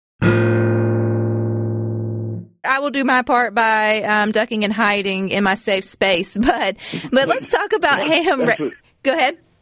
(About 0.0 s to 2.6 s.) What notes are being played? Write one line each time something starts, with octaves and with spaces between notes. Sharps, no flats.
A2 F3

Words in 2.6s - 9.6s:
I will do my part by um, ducking and hiding in my safe space. But, but let's talk about ham. That's Ra- it. Go ahead.